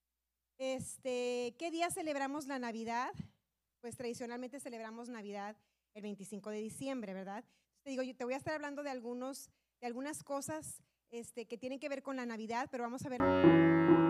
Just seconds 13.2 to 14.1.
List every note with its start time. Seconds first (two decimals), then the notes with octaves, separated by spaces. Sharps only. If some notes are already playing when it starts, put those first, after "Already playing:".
Already playing: F#2
13.44 E3
13.88 E3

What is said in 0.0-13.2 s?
este, ¿Qué día celebramos la Navidad? Pues tradicionalmente celebramos Navidad el 25 de diciembre, ¿verdad? te digo, yo te voy a estar hablando de, algunos, de algunas cosas este, que tienen que ver con la Navidad, pero vamos a ver